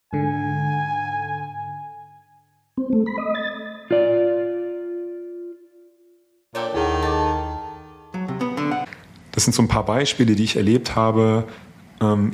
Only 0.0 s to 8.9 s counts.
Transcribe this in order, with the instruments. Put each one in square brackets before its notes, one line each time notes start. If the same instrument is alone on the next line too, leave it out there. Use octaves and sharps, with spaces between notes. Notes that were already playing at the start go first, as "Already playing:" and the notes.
[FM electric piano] G#2 D3 [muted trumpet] G#5
[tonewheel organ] C4
A3
B5
D#5
A6
[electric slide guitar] F4 D5
[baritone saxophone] A#2 [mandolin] D4 G4 A4 [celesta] C#5
[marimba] D#2 F#5 [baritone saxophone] D#3 [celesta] E4 G#4
[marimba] A4 D#5 D6 [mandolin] A5
[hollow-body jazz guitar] F#3
C3
B3
D3
F#5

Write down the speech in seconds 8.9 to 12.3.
Das sind so ein paar Beispiele, die ich erlebt habe, ähm,